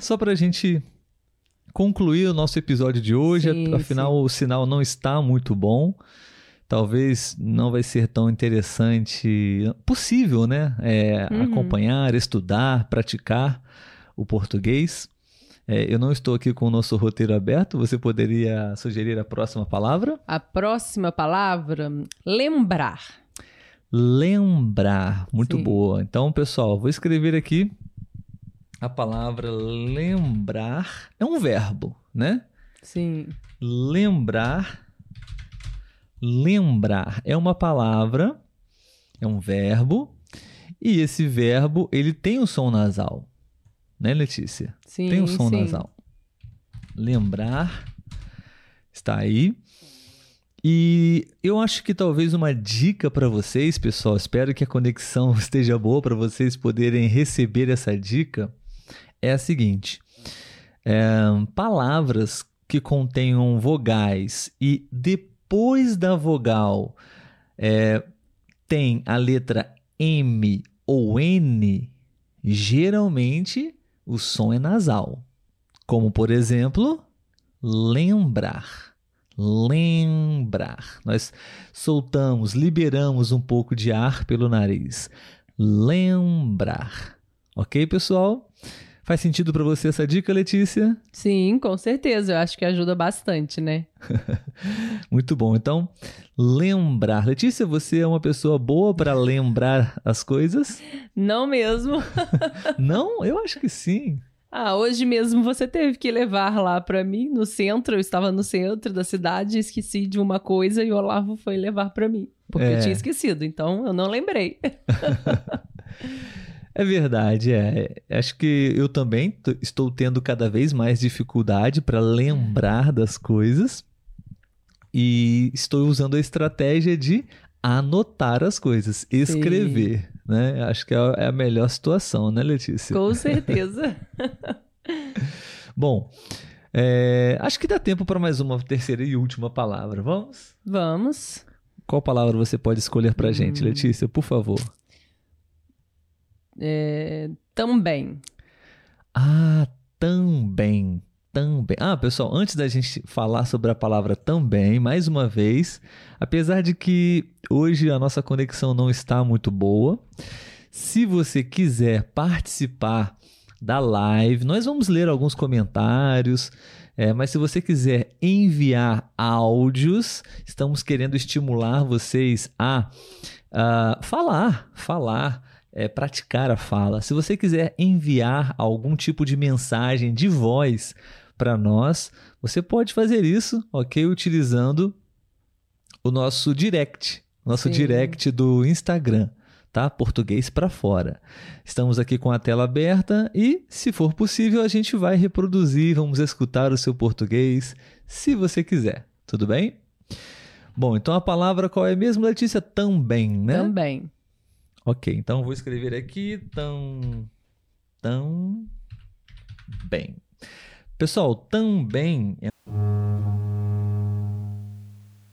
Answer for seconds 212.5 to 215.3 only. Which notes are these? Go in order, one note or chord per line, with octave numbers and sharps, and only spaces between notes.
G#2
G#2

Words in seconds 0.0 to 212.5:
só para a gente concluir o nosso episódio de hoje. Sim, Afinal, sim. o sinal não está muito bom. talvez não vai ser tão interessante, possível, né? É, uhum. Acompanhar, estudar, praticar o português. É, eu não estou aqui com o nosso roteiro aberto. Você poderia sugerir a próxima palavra? A próxima palavra, lembrar. Lembrar, muito Sim. boa. Então, pessoal, vou escrever aqui a palavra lembrar. É um verbo, né? Sim. Lembrar. Lembrar é uma palavra, é um verbo, e esse verbo ele tem um som nasal. Né, Letícia? Sim. Tem um som sim. nasal. Lembrar está aí. E eu acho que talvez uma dica para vocês, pessoal, espero que a conexão esteja boa para vocês poderem receber essa dica, é a seguinte: é, palavras que contenham vogais e depois da vogal é, tem a letra M ou N, geralmente o som é nasal. Como, por exemplo, lembrar. Lembrar. Nós soltamos, liberamos um pouco de ar pelo nariz. Lembrar. Ok, pessoal? Faz sentido para você essa dica, Letícia? Sim, com certeza. Eu acho que ajuda bastante, né? Muito bom. Então, lembrar. Letícia, você é uma pessoa boa para lembrar as coisas? Não mesmo. Não? Eu acho que sim. Ah, hoje mesmo você teve que levar lá para mim no centro. Eu estava no centro da cidade, esqueci de uma coisa e o Olavo foi levar para mim, porque é. eu tinha esquecido. Então eu não lembrei. É verdade, é. Acho que eu também estou tendo cada vez mais dificuldade para lembrar das coisas e estou usando a estratégia de anotar as coisas, escrever, Sim. né? Acho que é, é a melhor situação, né, Letícia? Com certeza. Bom, é, acho que dá tempo para mais uma terceira e última palavra. Vamos? Vamos. Qual palavra você pode escolher para hum. gente, Letícia, por favor? É, também. Ah, também. Também. Ah, pessoal, antes da gente falar sobre a palavra também, mais uma vez, apesar de que hoje a nossa conexão não está muito boa, se você quiser participar da live, nós vamos ler alguns comentários, é, mas se você quiser enviar áudios, estamos querendo estimular vocês a, a falar, falar é, praticar a fala. Se você quiser enviar algum tipo de mensagem de voz para nós, você pode fazer isso, ok? Utilizando o nosso direct, nosso Sim. direct do Instagram, tá? Português para fora. Estamos aqui com a tela aberta e, se for possível, a gente vai reproduzir, vamos escutar o seu português, se você quiser. Tudo bem? Bom, então a palavra qual é mesmo, Letícia? Também, né? Também. Ok, então vou escrever aqui tão. tão. bem. Pessoal, também é